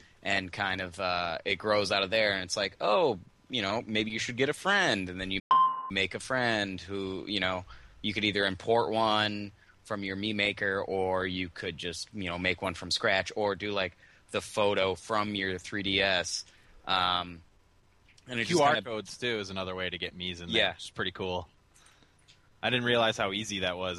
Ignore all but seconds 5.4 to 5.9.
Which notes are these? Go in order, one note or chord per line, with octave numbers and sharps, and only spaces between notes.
C6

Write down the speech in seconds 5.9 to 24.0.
make a friend who you know you could either import one from your Mii Maker, or you could just you know make one from scratch, or do like the photo from your 3ds. Um, and it QR kinda- codes too is another way to get Mii's in there. Yeah. which is pretty cool. I didn't realize how easy that was.